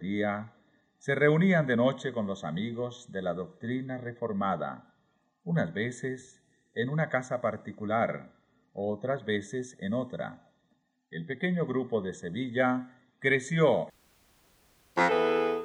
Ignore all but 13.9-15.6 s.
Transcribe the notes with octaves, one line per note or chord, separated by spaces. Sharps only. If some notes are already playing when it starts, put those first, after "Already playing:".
F2 F3
E2 E3 G#4 A4 B4